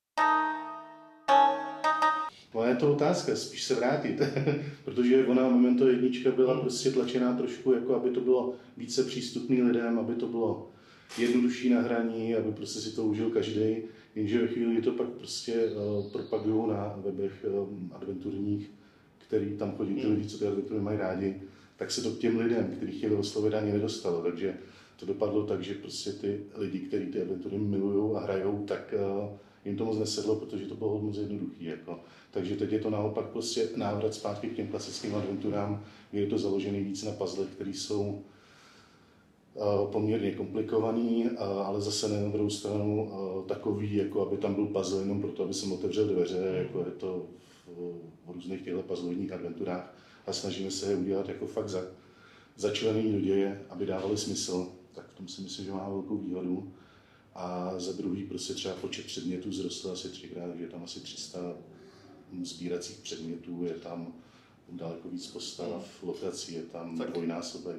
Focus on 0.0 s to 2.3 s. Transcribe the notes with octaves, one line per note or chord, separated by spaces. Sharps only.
D#3 A3 D#4
D#3 A3 C#4
D#4
D#4